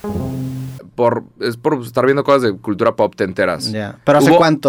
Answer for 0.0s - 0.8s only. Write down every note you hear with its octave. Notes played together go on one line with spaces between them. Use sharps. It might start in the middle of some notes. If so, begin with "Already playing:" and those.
G#3
G2
F2
C3